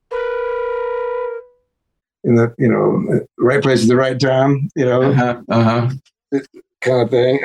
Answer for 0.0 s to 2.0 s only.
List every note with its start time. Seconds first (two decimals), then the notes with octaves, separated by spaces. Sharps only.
0.11 A#4 B4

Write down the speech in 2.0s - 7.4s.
in the you know right place at the right time. You know, Uh-huh. uh-huh. kind of thing.